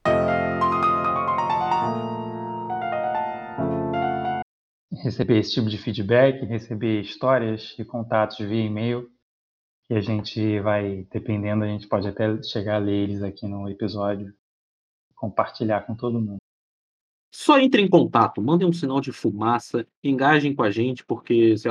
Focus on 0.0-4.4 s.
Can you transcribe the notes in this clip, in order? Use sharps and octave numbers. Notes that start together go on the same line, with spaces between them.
F2 C3 F3 A3 D#5
F5
C6
D#6
D#6
D#6
C#6
C6
A#5
A5
F#5
A#5
A#2 A3
F#5
F5
D#5
F#5
A5
F2 C#3 F3 A3
F5
F#5
F#5